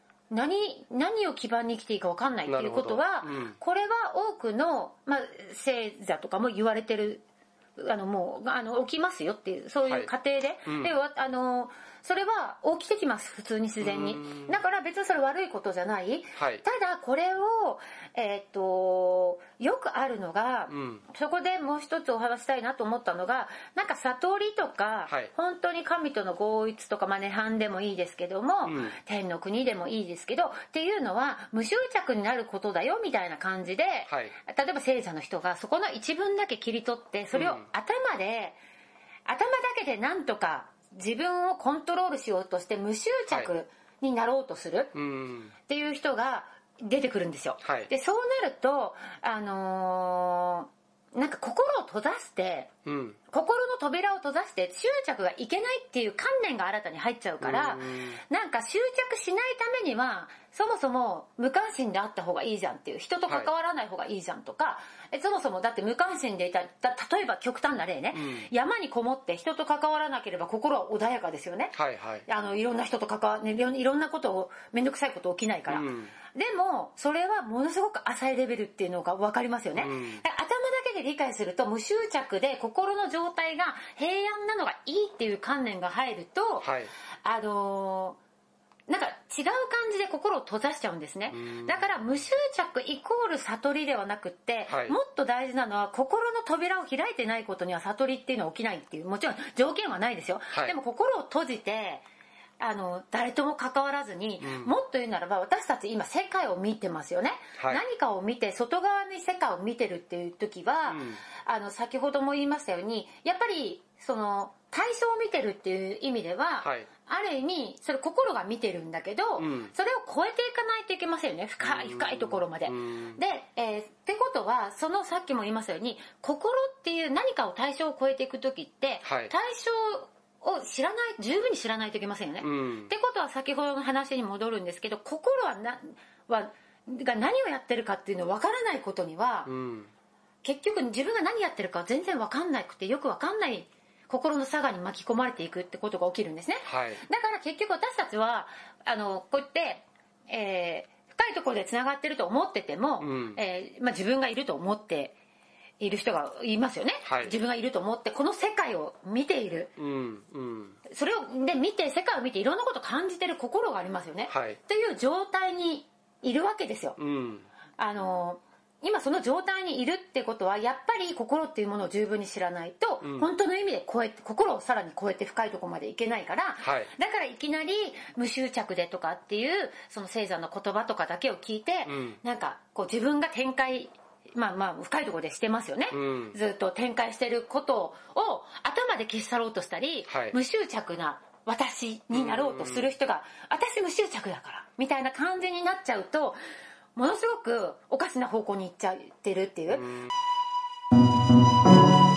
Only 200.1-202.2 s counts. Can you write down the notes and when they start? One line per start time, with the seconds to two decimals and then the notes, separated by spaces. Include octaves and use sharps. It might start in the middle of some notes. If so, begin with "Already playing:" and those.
Already playing: B5
200.91 B2 B5
201.29 B2
201.65 D3 F#3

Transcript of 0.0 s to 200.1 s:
何、何を基盤に生きていいか分かんないっていうことは、うんこれは多くの、まあ、聖座とかも言われてる、あの、もう、あの、起きますよっていう、そういう過程で、うん。で、わあの、それは起きてきます、普通に自然うに。ん。だから別にそれ悪いことじゃない。はい。ただ、これを、えーっと、よくあるのが、うん。そこでもう一つお話したいなと思ったのが、なんか悟りとか、はい。本当に神との合一とか、まあ、涅槃でもいいですけども、うん。天の国でもいいですけど、っていうのは無執着になることだよみたいな感じで、はい。例えば聖者の人がそこの一文だけ切り取って、それをうん。頭で、頭だけでなんとか自分をコントロールしようとして無執着になろうとする。うん。っていう人が出てくるんですよ。はいで、そうなると、あのーなんか心を閉ざして、うん。心の扉を閉ざして執着がいけないっていう観念が新たに入っちゃうからうん、なんか執着しないためには、そもそも無関心であった方がいいじゃんっていう、人と関わらない方がいいじゃんとか、えそもそもだって無関心でいた、だ例えば極端な例ね、うん山にこもって人と関わらなければ心は穏やかですよね。はいはい。あの、いろんな人と関わ、ね、いろんいろんなことを、めんどくさいこと起きないから。うんでも、それはものすごく浅いレベルっていうのがわかりますよね。うんで理解すると、無執着で心の状態が平安なのがいいっていう観念が入ると、はいあのーなんか違う感じで心を閉ざしちゃうんですねうん。だから無執着イコール悟りではなくって、はいもっと大事なのは心の扉を開いてないことには悟りっていうのは起きないっていう、もちろん条件はないですよ。はいでも心を閉じて、あの、誰とも関わらずに、うん。もっと言うならば私たち今世界を見てますよね。はい。何かを見て、外側に世界を見てるっていう時は、うん。あの、先ほども言いましたように、やっぱり、その、対象を見てるっていう意味では、はい。ある意味、それ心が見てるんだけど、うん。それを超えていかないといけませんよね。深い深いところまで。うん。で、えーってことは、そのさっきも言いましたように、心っていう何かを対象を超えていくときって、はい。対象を知らない、十分に知らないといけませんよね。うんってことは先ほどの話に戻るんですけど、心はな、は、が何をやってるかっていうのを分からないことには、うん。結局自分が何やってるか全然分かんなくて、よく分かんない心の差がに巻き込まれていくってことが起きるんですね。はいだから結局私たちは、あの、こうやって、えー深いところで繋がってると思ってても、うんえーまあ、自分がいると思っている人がいますよね、はい自分がいると思って、この世界を見ている。うん。うん。それを、で、見て、世界を見ていろんなことを感じてる心がありますよね。はいっていう状態にいるわけですよ。うん。あの、今その状態にいるってことは、やっぱり心っていうものを十分に知らないと、うん本当の意味で超えて、心をさらに超えて深いところまでいけないから、はいだからいきなり無執着でとかっていう、その聖座の言葉とかだけを聞いて、うんなんかこう自分が展開、まあまあ深いところでしてますよね。うんずっと展開してることを頭で消し去ろうとしたり、はい無執着な私になろうとする人が、私無執着だから、みたいな感じになっちゃうと、ものすごくおかしな方向に行っちゃってるっていう。